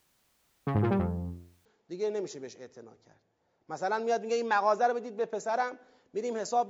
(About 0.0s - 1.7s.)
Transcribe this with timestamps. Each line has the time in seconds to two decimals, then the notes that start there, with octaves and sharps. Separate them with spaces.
0.67 C#3
0.75 G#2
0.83 A#2
0.91 G3
0.99 F2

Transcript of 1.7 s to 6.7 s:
دیگه نمیشه بهش اعتنا کرد. مثلا میاد میگه این مغازه رو بدید به پسرم میریم حساب